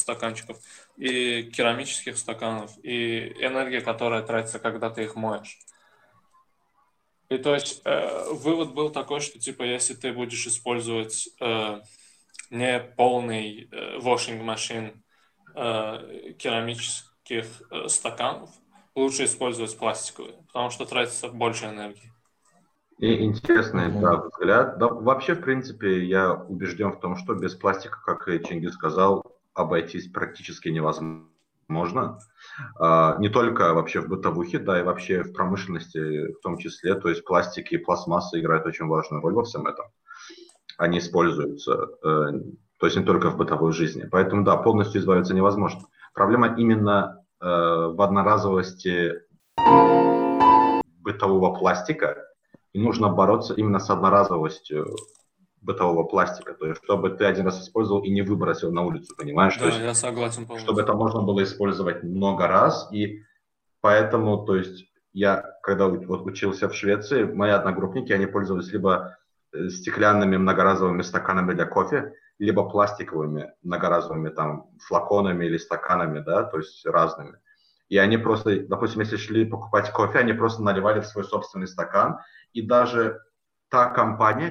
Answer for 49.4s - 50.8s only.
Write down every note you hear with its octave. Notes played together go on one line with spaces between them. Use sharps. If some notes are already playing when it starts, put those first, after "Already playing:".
A#5
C#3 F3 A#3 A5 B5
A5 B5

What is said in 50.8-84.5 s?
бытового пластика, и нужно бороться именно с одноразовостью бытового пластика, то есть чтобы ты один раз использовал и не выбросил на улицу, понимаешь? Да, есть, я согласен полностью. Чтобы это можно было использовать много раз, и поэтому, то есть я, когда вот учился в Швеции, мои одногруппники, они пользовались либо э, стеклянными многоразовыми стаканами для кофе, либо пластиковыми многоразовыми там флаконами или стаканами, да, то есть разными. И они просто, допустим, если шли покупать кофе, они просто наливали в свой собственный стакан, и даже та компания,